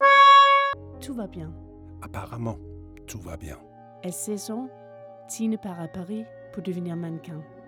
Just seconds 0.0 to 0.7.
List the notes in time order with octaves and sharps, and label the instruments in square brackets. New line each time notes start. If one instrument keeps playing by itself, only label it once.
[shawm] C#5